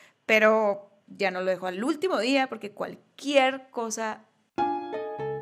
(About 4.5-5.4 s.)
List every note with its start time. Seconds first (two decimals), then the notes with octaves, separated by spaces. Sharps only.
4.58 D4 F4 G#5
4.93 A4 D#5
5.19 C#2 A4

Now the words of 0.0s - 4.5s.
pero ya no lo dejo al último día porque cualquier cosa